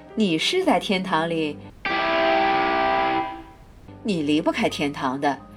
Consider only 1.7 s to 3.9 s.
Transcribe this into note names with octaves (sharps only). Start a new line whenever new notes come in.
E4 G4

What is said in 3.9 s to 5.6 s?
你离不开天堂的。